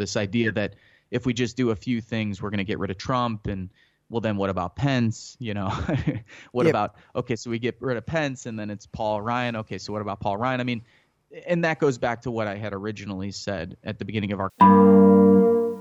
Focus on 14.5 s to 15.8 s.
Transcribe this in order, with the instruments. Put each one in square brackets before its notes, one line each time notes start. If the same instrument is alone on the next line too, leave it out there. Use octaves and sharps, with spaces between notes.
[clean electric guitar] G2 [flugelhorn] A#3 [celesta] B5